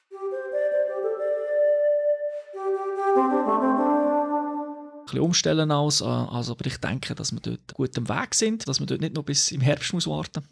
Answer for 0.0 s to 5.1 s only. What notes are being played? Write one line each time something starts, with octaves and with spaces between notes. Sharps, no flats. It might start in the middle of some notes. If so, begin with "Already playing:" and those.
G4
C5
D5
C5
G4
A4
D5
G4
G4
G4
C4
D4
A3
C4
D4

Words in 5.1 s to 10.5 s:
bisschen umstellen aus. Äh, also, aber ich denke, dass wir dort gut am Weg sind, dass wir dort nicht noch bis im Herbst muss warten.